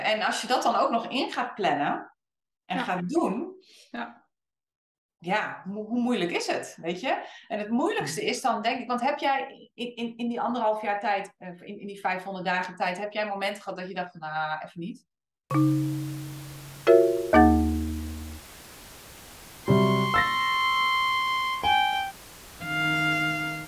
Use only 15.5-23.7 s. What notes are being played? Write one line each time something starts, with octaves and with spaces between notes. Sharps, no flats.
C#3 D#4
F4 F#4 A#4 C#5 E5
D#2 A#3 D#4 G#4 F#5 A6
C3 F#3 G3 C6 C#6
E6 A6 A#6
G5 G#5
D#3 F5